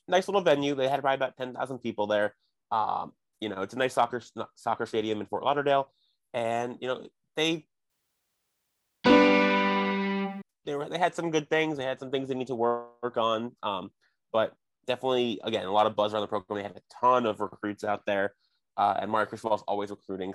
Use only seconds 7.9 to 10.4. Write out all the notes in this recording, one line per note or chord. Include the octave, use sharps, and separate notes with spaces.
G3 B3 D4